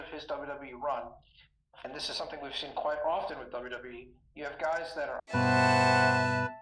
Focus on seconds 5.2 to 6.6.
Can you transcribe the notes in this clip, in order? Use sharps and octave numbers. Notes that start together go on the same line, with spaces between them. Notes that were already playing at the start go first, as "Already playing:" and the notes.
G2 B2 G4 B4 C5 E5 F#5 A5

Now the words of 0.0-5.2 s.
his WWE run, and this is something we've seen quite often with WWE, you have guys that are